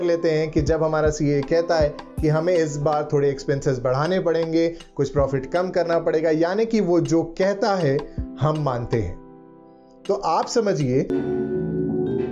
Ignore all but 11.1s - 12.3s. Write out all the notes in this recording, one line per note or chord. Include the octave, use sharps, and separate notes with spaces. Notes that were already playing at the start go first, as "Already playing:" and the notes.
Already playing: C#3 F#4 A4
D2
D2
E3
C#3
D2
B2 E4 G4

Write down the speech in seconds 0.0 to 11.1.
लेते हैं कि जब हमारा सीए कहता है कि हमें इस बार थोड़े एक्सपेंसेस बढ़ाने पड़ेंगे, कुछ प्रॉफिट कम करना पड़ेगा, यानी कि वो जो कहता है, हम मानते हैं। तो आप समझिए